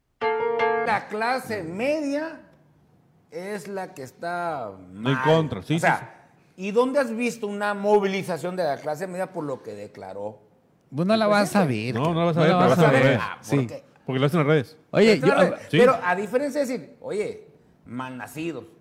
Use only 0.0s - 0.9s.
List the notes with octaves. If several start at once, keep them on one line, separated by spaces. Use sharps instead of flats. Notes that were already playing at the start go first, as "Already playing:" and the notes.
A#3 A4
A#4
A#3 A4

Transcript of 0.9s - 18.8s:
la clase media es la que está mal. contra, sí, O sí, sea, ¿y dónde has visto una movilización de la clase media por lo que declaró? Vos no la vas a ver. No, no la vas a No ver, la pero vas a a ver. Ah, ¿por Sí. qué? Porque lo hacen en redes. Oye, yo, pero a diferencia de decir, oye, malnacidos,